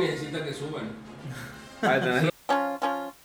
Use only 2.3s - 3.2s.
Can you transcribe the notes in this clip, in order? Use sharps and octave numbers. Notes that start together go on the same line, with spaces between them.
F3 C#4 F4
F3 C#4 F4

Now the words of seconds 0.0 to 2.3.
necesita que suban. ay, tener